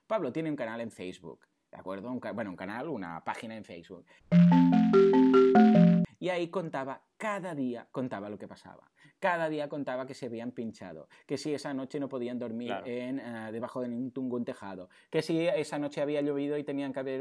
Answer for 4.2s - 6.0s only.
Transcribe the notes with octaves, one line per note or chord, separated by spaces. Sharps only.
F3
C4
A3
G4
C4
G4
A3
F3